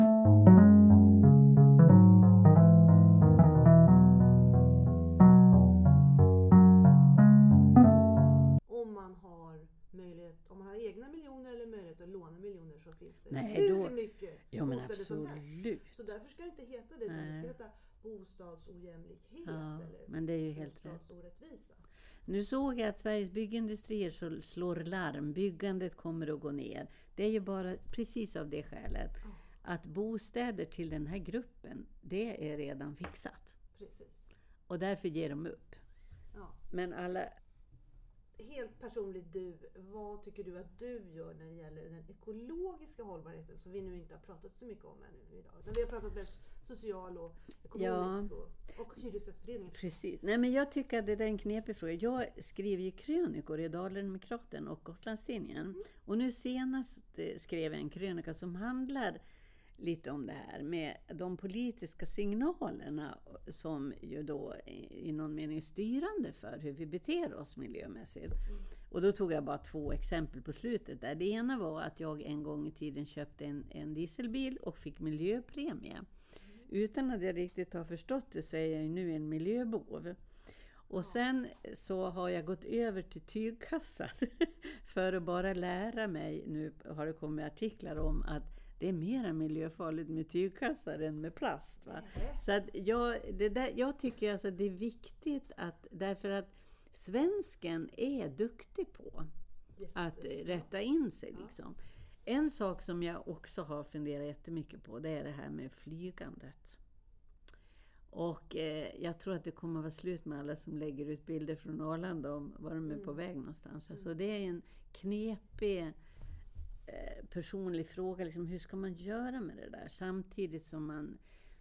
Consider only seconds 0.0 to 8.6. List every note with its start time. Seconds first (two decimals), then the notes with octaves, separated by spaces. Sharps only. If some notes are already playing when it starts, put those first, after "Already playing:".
Already playing: A3
0.25 G#2
0.47 F#3
0.57 F#2 G#3
0.90 F#2
1.23 C#3
1.57 C#3
1.79 E3
1.89 G#2 F#3
2.23 G#2
2.45 D#3
2.55 G#2 E3
2.88 G#2
3.21 E2 D#3
3.39 E3
3.44 D#3
3.55 B2
3.66 E3
3.87 E2 F#3
4.20 B2
4.54 E2
4.86 E2
5.20 B2 F#3
5.53 E2
5.85 C#3
6.19 F#2
6.51 F#2 F#3
6.85 C#3
7.18 C#3 G#3
7.51 F#2
7.76 B3
7.84 F#2 A3
8.17 C#3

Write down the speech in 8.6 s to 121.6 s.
Om man har möjlighet, om man har egna miljoner eller möjlighet att låna miljoner så finns det Nej, hur då- mycket men bostäder som helst. Så därför ska det inte heta det, det ska heta bostadsojämlikhet Ja, eller men det är ju helt rätt. bostadsorättvisa. Nu såg jag att Sveriges byggindustrier slår larm. Byggandet kommer att gå ner. Det är ju bara precis av det skälet. Ja. Att bostäder till den här gruppen, det är redan fixat. Precis. Och därför ger de upp. Ja. Men alla... Helt personligt du, vad tycker du att du gör när det gäller den ekologiska hållbarheten som vi nu inte har pratat så mycket om ännu idag. Utan vi har pratat mest social och ekonomisk och, och hyresgästföreningen. Precis. Nej, men jag tycker att det är en knepig fråga. Jag skriver ju krönikor i Dalen-Demokraten och Gotlandstidningen. Och nu senast eh, skrev jag en krönika som handlar lite om det här med de politiska signalerna som ju då i någon mening är styrande för hur vi beter oss miljömässigt. Och då tog jag bara två exempel på slutet. Där. Det ena var att jag en gång i tiden köpte en, en dieselbil och fick miljöpremie. Utan att jag riktigt har förstått det så är jag ju nu en miljöbov. Och sen så har jag gått över till tygkassar för att bara lära mig, nu har det kommit artiklar om att det är mer miljöfarligt med tygkassar än med plast. Va? Så att jag, det där, jag tycker alltså att det är viktigt att, därför att svensken är duktig på att Jättebra. rätta in sig. Ja. Liksom. En sak som jag också har funderat jättemycket på det är det här med flygandet. Och eh, jag tror att det kommer att vara slut med alla som lägger ut bilder från Arlanda om var de är på väg någonstans. Alltså det är en knepig personlig fråga. Liksom, hur ska man göra med det där? Samtidigt som man,